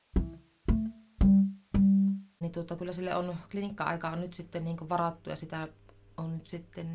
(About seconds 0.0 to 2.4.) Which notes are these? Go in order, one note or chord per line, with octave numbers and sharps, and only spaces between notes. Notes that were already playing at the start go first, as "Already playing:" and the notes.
E3
A3
G3
G3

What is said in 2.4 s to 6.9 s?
niin tuota, kyllä sille on klinikka-aika on nyt sitten niin varattu ja sitä on nyt sitten